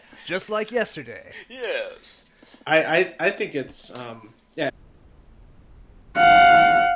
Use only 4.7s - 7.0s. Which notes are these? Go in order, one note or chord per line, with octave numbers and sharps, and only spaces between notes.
F5 F#5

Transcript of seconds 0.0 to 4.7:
just like yesterday. yes. I, I, I think it's um, yeah.